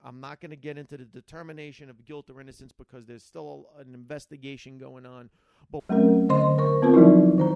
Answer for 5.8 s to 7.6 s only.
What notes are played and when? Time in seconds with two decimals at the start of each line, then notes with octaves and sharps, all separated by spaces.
5.89 F#3 A3 C4 C#4 A#4
6.29 D3 C5 D#5 C6
6.58 A#4 C5 C#6
6.82 B3 C4 F4 A#4 B4
6.94 F3 F#3 D#4 E4
7.38 D#3 C5 A#5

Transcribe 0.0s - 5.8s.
I'm not going to get into the determination of guilt or innocence because there's still an investigation going on. But